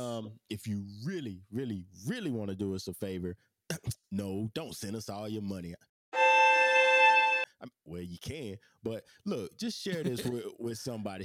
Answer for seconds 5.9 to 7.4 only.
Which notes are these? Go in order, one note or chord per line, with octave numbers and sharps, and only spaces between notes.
C5 A5